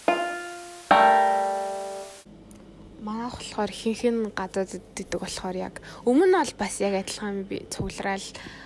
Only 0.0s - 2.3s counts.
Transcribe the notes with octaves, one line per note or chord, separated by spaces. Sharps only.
F4
G3 A3 A#4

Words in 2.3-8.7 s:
Манайх болохоор нь гадаад иддэг болохоор яг өмнө нь бол бас яг адилхан би цуглараад